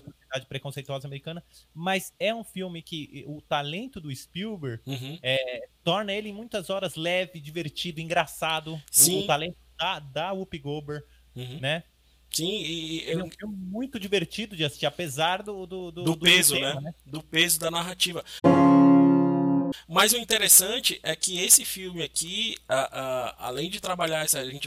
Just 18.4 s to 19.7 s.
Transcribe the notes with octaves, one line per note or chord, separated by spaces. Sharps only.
C#3 F3 C#4 F4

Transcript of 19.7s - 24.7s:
Mas o interessante é que esse filme aqui, a, a, além de trabalhar, a gente